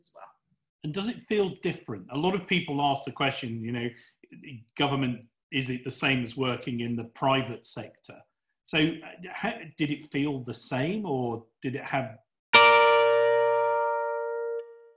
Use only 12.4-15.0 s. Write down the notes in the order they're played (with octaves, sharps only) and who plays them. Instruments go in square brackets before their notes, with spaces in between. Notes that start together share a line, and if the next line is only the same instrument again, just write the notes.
[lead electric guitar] A#4 D5